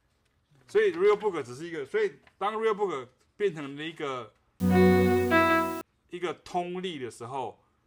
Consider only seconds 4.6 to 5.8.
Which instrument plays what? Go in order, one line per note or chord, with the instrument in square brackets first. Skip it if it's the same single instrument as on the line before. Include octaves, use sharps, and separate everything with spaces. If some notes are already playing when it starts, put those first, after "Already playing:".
Already playing: [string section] F#2 F#3 B3
[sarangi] F#4
E4